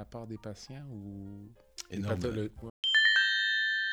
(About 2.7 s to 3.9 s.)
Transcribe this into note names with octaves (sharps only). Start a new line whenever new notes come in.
G7
A6
A#6
G6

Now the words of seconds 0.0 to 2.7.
part des patients ou énormément,